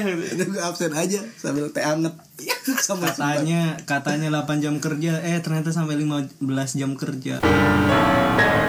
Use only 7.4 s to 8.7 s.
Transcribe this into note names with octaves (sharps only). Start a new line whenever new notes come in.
F#1 A#2 D3 G3
D#1 B1 E4 C#5
D#1 G#1 G#3 A3 G#6 A#6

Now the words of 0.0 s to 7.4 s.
Nunggu absen aja sambil teh anget sama Katanya katanya 8 jam kerja eh ternyata sampai 15 jam kerja.